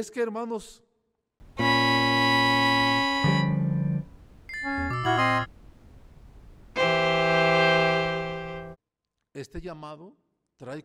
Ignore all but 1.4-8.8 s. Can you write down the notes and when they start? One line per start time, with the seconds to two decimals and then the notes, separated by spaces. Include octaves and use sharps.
1.59 A#2 C#4 B5
3.24 D3 F3 G3
4.49 A6 C7
4.64 C#4
4.78 E2
4.91 B2 D6 E6
5.05 A#2 E4 F#4 F6 G#6 F#7
5.18 C4 D#5 C6 D#6
6.76 E3 G4 C5